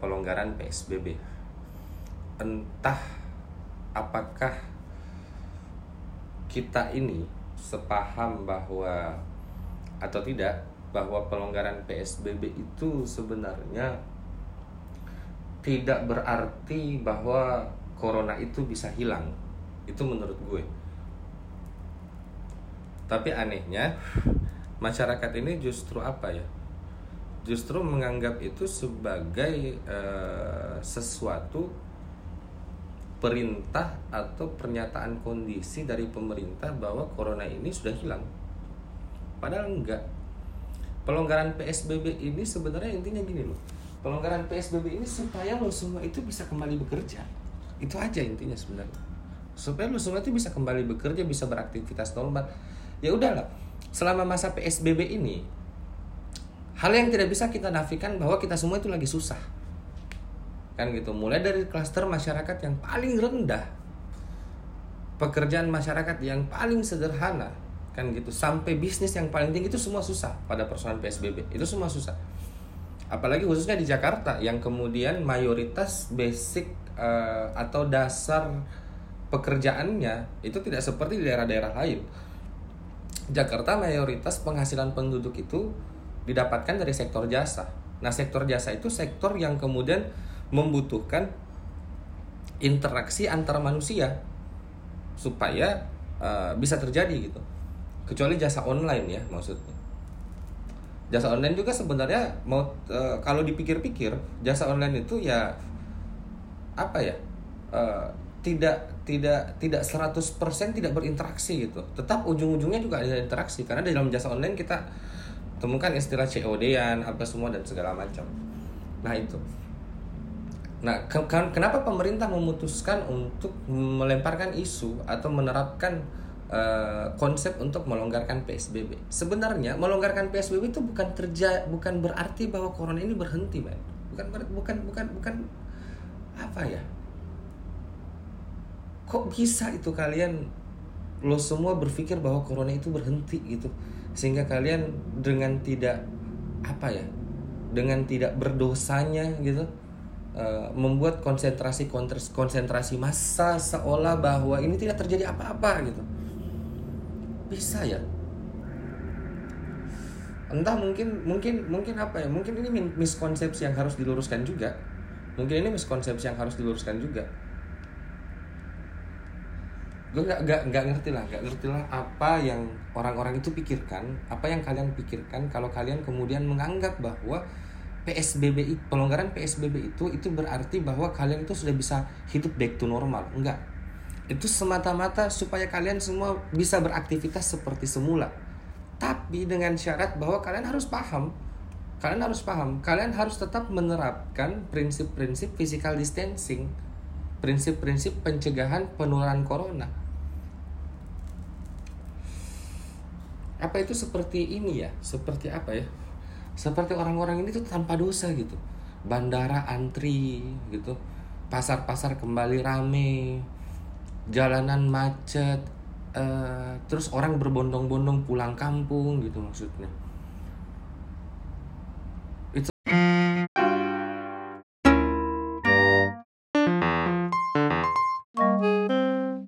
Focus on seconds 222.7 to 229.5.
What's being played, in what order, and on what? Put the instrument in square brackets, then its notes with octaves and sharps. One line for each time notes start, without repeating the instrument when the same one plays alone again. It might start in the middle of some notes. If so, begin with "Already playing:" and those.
[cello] F3
[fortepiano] G2 F4 F#4 G5
[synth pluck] D2 C#4 E6 [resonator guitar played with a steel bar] E4 F4 A#4
[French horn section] G2 [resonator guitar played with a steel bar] A#3 [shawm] A#5
[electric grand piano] D4
F3
E2
F3
C6
D3
E2
C6
C6
[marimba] G3 D#5 C#6 [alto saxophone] A#3
[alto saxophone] G#4
C4